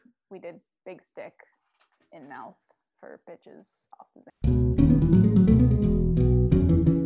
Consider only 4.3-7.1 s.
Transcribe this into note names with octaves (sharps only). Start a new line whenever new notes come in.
C#2 B2
E1 D#2 C#3 C#4
B3
E3
A1 A2 F#3
G#3
F#3
C#2 B2 A3
B3
G#3
E1 E2 B2
B1 B2
F#1 E2 C#3 F#3
E3
C#3 E3